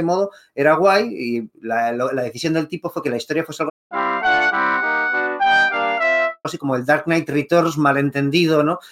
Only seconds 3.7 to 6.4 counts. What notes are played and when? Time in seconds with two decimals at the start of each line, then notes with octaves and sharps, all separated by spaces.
3.92 G3 C4 E4 G4 F5
4.21 A3 D4 F4 F#5
4.51 G3 C4 E4 G4 F#5
4.81 A#3 D#4 G4
5.10 B3 D4 F#4
5.40 G3 B3 D#4 G5
5.70 G3 A#3 D4 G4 F5
5.99 C4 F4 E5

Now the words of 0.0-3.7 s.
modo era guay, y la, la decisión del tipo fue que la historia fuese algo